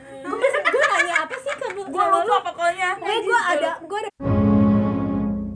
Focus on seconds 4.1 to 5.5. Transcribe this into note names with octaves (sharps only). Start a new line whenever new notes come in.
A#1 F2 G#2 G#3 C#4